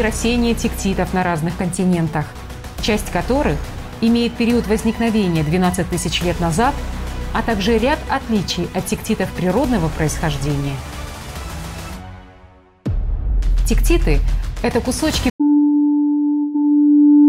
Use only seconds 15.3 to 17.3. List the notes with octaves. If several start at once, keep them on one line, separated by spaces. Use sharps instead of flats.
D4
D4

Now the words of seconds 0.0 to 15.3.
рассеяния тектитов на разных континентах, часть которых имеет период возникновения 12 тысяч лет назад, а также ряд отличий от тектитов природного происхождения. Тектиты– это кусочки